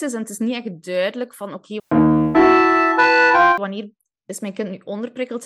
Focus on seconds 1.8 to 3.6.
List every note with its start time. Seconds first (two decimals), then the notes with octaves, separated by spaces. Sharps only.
1.91 D#2
2.35 E4 F#4 E5 A5
2.98 B4 A5
3.34 F4 G5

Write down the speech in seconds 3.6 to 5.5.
wanneer is mijn kind nu onderprikkeld